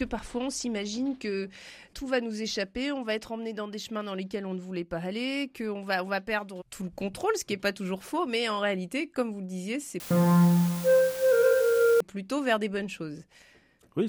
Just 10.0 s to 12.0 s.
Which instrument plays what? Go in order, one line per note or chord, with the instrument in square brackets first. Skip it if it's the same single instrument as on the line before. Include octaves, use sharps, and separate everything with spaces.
[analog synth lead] F3
[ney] C5
C5
A#4
C5
A#4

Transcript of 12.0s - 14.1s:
plutôt vers des bonnes choses. Oui,